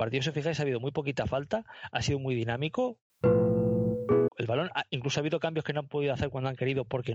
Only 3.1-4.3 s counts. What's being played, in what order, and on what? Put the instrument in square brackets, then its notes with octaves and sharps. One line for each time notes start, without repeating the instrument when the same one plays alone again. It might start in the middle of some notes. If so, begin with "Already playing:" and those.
[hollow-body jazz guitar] B1 A2 F3 [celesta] B4
[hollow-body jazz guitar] B2 B3 E4 [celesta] G#4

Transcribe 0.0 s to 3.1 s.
partido, si os fijáis, ha habido muy poquita falta, ha sido muy dinámico.